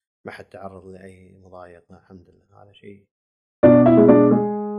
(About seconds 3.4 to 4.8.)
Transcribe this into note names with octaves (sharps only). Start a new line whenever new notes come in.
B2 D4 D5
E4 E5
G#3
D4 D5
G#3 G#4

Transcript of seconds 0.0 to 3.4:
ما حد تعرض لأي مضايقه الحمد لله هذا شيء